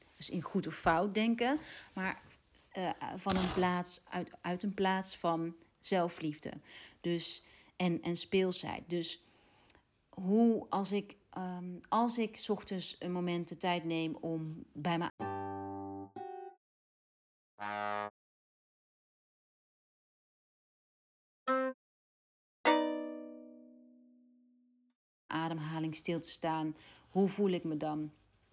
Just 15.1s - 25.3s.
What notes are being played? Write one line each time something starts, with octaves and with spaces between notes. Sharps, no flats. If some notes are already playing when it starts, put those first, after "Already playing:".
G2 G4 A5
F#4 G4
G#2
C4 C5
B3 D#4 D5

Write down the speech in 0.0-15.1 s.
dus in goed of fout denken, maar uh, van een plaats, uit, uit een plaats van zelfliefde. Dus, en, en speelsheid. Dus hoe als ik um, als ik ochtends een moment de tijd neem om bij mijn